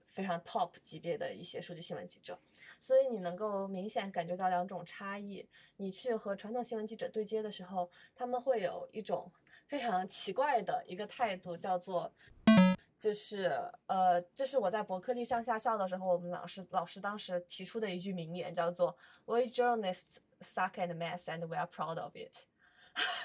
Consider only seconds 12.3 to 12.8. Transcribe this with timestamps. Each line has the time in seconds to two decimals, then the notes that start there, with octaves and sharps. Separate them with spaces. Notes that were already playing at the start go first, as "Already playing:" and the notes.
12.47 A3
12.57 F#3